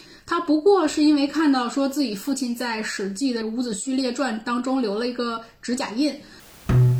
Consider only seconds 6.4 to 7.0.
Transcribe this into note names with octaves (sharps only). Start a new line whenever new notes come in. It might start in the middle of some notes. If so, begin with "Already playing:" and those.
B2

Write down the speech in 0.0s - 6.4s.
他不过是因为看到说自己父亲在《史记》的《伍子胥列传》当中留了一个指甲印。